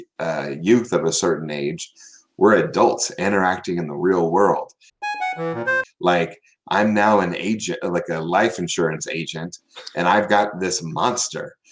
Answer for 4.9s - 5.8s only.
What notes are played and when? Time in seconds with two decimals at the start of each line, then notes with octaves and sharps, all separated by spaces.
5.03 G#5
5.21 F#5
5.37 E3
5.54 A#2
5.67 C5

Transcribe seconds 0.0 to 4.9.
uh, youth of a certain age we're adults interacting in the real world.